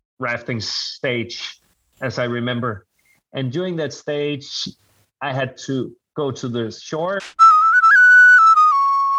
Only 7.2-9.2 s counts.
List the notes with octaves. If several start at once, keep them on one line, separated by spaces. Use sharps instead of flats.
E6
D#6
E6
F#6
E6
G#6
F#6
E6
D#6
C#6